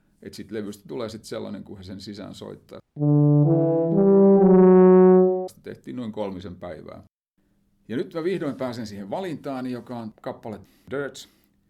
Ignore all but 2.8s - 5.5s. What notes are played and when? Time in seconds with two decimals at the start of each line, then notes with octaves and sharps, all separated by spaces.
2.99 D3
3.45 E3
3.93 G3
4.39 F#3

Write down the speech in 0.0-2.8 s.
Että sitten levystä tulee sitten sellainen, kun he sen sisään soittaa.